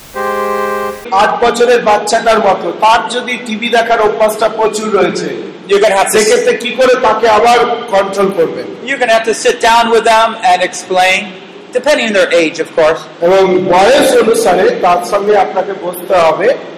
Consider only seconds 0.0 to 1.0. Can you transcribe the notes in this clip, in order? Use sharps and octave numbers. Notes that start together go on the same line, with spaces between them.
G#3 G4 C5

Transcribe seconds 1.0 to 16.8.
আট বছরের বাচ্চাটার মতো তার যদি টিভি দেখার অভ্যাসটা প্রচুর রয়েছে You're gonna have to সেক্ষেত্রে কি করে তাকে আবার কন্ট্রোল করবেন you're gonna have to sit down with them and explain, depending on their age, of course. এবং বয়স অনুসারে তার সঙ্গে আপনাকে বসতে হবে